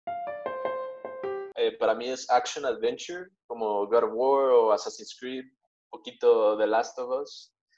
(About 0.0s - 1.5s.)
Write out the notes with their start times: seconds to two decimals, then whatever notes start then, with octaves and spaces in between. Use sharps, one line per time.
0.07 F5
0.27 D5
0.46 C5
0.65 C5
1.05 C5
1.23 G4